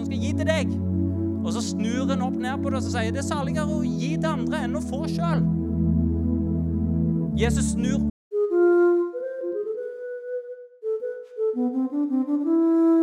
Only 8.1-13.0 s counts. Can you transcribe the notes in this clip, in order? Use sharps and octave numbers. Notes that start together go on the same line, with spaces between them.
G#4
F4
B4
C5
F4
G#4
A4
B4
A4
B4
A4
B3
C4
D4
C4
D4
D4
E4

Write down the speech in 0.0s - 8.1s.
skal gi til deg. Og så snur en opp ned på det og så sier det er saligere å gi til andre enn å få sjøl. Jesus snur